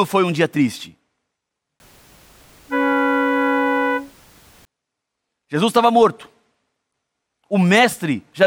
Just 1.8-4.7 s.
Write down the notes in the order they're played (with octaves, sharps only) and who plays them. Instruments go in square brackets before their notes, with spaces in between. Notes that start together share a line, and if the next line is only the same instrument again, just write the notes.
[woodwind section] C#4 [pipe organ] B4